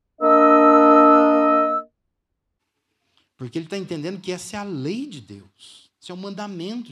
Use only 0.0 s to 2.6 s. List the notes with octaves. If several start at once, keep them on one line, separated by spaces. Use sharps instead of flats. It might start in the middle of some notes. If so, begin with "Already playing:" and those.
A#3 D4 D#5 E6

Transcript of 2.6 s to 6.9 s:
Porque ele está entendendo que essa é a lei de Deus, esse é o mandamento